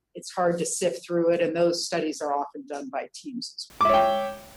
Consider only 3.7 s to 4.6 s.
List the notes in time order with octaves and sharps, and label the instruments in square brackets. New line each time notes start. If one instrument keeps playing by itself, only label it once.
[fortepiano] D6
E5
C#5
G5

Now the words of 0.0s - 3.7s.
it's hard to sift through it, and those studies are often done by teams as